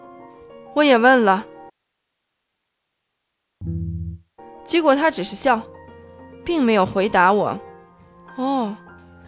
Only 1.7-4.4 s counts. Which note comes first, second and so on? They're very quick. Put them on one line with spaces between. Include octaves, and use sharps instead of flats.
G2 E2 E3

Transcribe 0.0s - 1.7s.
：“我也问了，